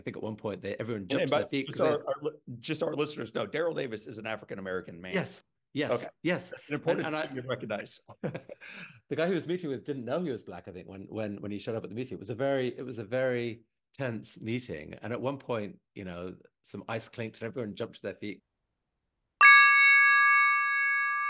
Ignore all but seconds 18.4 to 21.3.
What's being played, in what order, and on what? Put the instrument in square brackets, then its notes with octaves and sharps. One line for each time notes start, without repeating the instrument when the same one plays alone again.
[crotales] D6 G#6 C#7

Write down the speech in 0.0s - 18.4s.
I think at one point they everyone jumped to their feet. Just our, our, just our listeners know Daryl Davis is an African American man. Yes, Yes, okay. yes. An important and, and I, you recognize. the guy who was meeting with didn't know he was black. I think when when when he showed up at the meeting, it was a very it was a very tense meeting. And at one point, you know, some ice clinked and everyone jumped to their feet